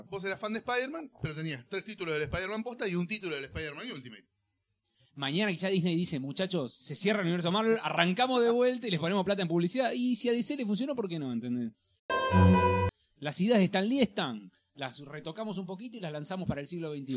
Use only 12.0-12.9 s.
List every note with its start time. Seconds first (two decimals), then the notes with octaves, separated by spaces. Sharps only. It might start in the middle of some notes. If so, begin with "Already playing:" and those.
12.10 C5
12.31 F#2 B4
12.54 B4